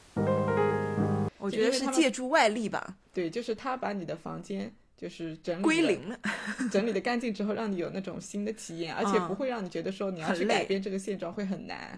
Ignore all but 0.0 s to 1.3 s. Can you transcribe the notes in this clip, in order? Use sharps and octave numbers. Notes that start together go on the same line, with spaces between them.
G#2 D#3 G3 A#4
C5
C5
A#4
G#4
G#4
G#2 D#3 G3